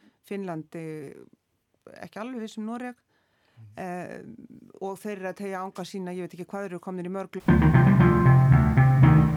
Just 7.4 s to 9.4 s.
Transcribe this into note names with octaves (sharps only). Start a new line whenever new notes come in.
D2 F3
D#3
C3 F3
G3
D2 F3
C3
D2
C3
D2 D#3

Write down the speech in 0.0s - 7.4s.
Finnlandi, ekki alveg vissum Noreg uh, og þeir eru að tegja ánga sína, ég veit ekki hvað eru komin í mörg